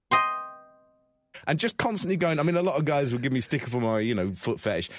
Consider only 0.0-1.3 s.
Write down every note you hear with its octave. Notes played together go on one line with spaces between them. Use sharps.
D#5 G5 C6